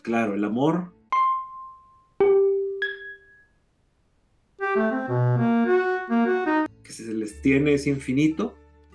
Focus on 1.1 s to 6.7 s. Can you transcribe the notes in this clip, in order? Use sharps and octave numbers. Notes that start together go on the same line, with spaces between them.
C6
G4
G#6
G4
A3
C4
B2
A#3
F#4
A#3
F#4
D#4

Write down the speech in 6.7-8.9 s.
que se les tiene es infinito,